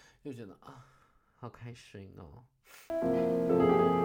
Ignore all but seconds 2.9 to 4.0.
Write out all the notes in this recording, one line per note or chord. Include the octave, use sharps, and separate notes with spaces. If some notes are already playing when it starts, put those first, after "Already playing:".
Already playing: E4
C3 F3 A#3
C3 F3 A#3 A4
G#4
G4
G#4